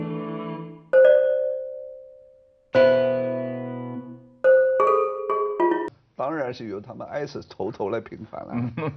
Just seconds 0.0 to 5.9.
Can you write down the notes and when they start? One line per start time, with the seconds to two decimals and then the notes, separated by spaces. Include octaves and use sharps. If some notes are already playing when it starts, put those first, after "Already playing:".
Already playing: E3 A3 D4
0.93 C5
1.05 D5
2.75 B2 B3 E4 C5
4.44 C5
4.80 G#4
4.87 A4
5.30 G#4
5.60 F4
5.71 E4